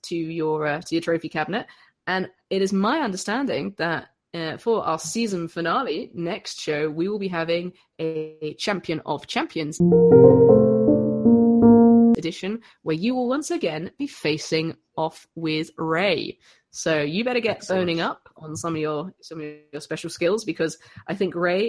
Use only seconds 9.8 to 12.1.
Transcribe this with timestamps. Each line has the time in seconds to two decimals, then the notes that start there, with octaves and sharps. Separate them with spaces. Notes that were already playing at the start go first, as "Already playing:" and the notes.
Already playing: F3
9.92 A#4
10.11 C3 A#4
10.24 C5
10.30 A#4
10.49 A3 C5
10.87 D4
11.25 A#3
11.62 A#3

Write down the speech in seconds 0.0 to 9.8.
to your uh, to your trophy cabinet. And it is my understanding that uh, for our season finale next show, we will be having a Champion of Champions